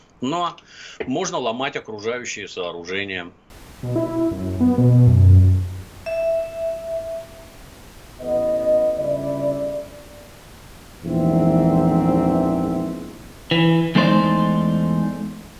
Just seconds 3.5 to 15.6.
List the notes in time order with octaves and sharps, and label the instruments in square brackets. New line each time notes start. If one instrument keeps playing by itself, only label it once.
[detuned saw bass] B2
E4
F#2
B3
B2
F#2
[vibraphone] E5
[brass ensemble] A1 B3 D#5
G1 C#3 E4 D5
A#1 E2 G#2 E3 C4 E5
[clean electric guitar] E3
E2 G#3 A3 D#4 C5 D5